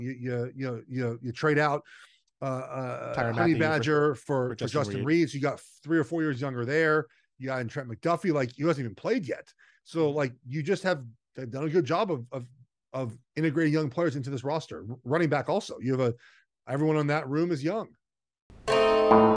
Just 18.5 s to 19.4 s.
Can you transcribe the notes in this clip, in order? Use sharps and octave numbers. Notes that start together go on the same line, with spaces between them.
A3 C4 D#4
A2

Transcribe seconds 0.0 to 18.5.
You you you know, you, you trade out uh, uh Honey Badger for, for, for Justin, Justin Reid. Reed. So you got three or four years younger there. You got in Trent McDuffie, like he hasn't even played yet. So like you just have done a good job of of of integrating young players into this roster. Running back also, you have a everyone on that room is young.